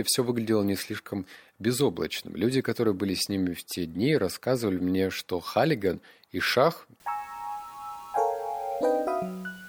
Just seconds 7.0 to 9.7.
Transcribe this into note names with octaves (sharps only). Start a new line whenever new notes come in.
G#5 A#5 C#6 E6
A4 A#4 C#5 F5 G5 G#5
C4 D4 D#4 B4 D#5 G5
F#4 E5 F5 B5 D#6
F#3
F#6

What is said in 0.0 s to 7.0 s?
все выглядело не слишком безоблачным. Люди, которые были с ними в те дни, рассказывали мне, что Халлиган и Шах,